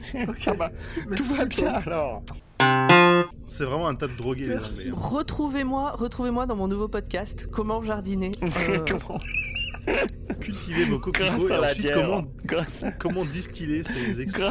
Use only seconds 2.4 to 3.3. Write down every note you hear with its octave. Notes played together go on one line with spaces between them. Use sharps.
C3
F3